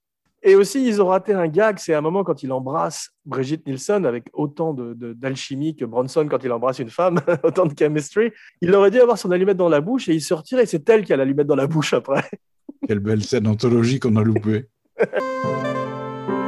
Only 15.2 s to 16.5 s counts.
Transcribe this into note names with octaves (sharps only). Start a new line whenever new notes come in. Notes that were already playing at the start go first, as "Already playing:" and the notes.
Already playing: C4 C5
C3 A3 C4
D5
C5
A4
G3 C4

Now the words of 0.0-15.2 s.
Et aussi, ils ont raté un gag, c'est un moment quand il embrasse Brigitte Nielsen avec autant d'alchimie de, que Bronson quand il embrasse une femme, autant de chemistry. Il aurait dû avoir son allumette dans la bouche et il se et c'est elle qui a l'allumette dans la bouche après. Quelle belle scène anthologique qu'on a loupée.